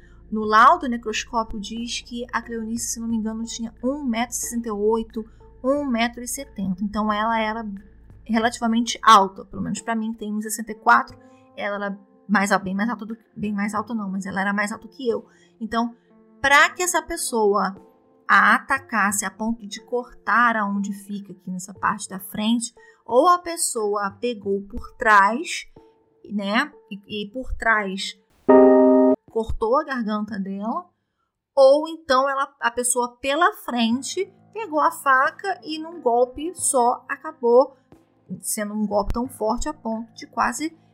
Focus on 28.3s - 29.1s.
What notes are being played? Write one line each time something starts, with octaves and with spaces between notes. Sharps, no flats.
C4 G4 G#4 D#5 A#5